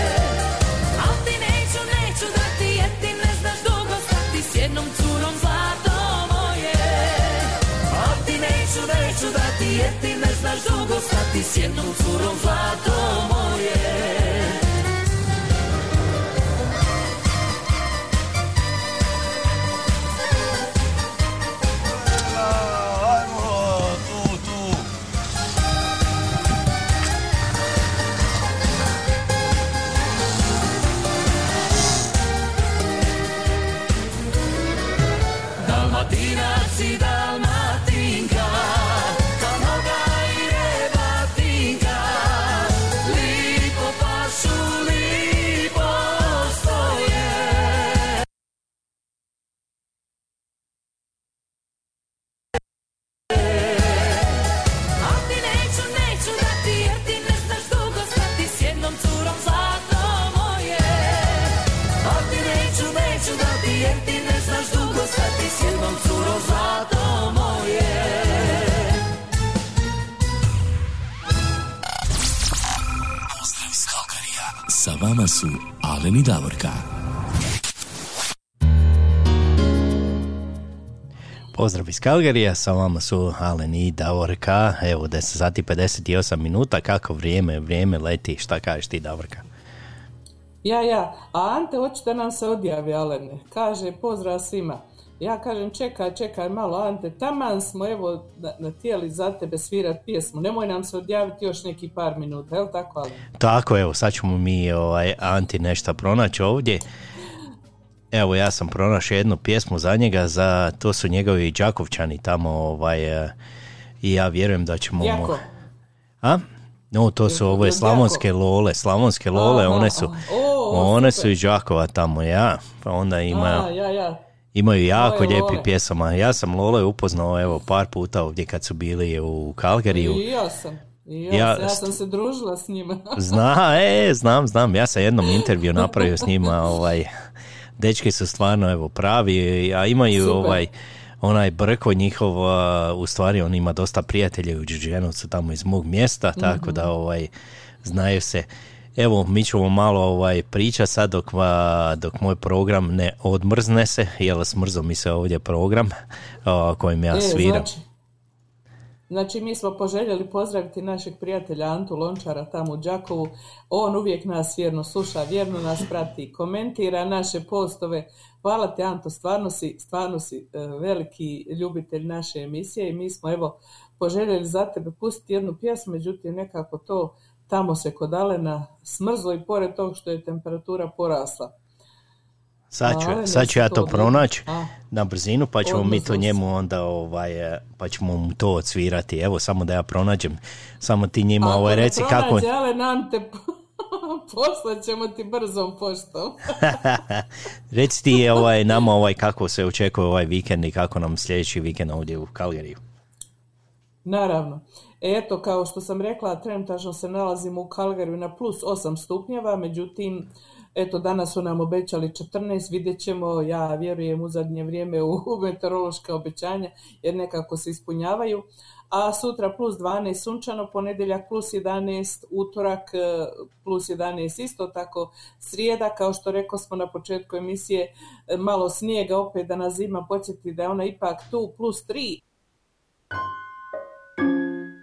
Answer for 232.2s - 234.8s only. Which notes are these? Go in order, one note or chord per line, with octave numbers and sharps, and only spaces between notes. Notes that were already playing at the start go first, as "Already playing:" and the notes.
C6 F#6
C#5 D#5
F3 C#4 D6 G#6 C#7